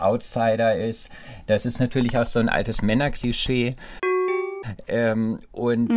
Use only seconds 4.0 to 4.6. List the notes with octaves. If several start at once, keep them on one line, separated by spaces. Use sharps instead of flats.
F#4
G4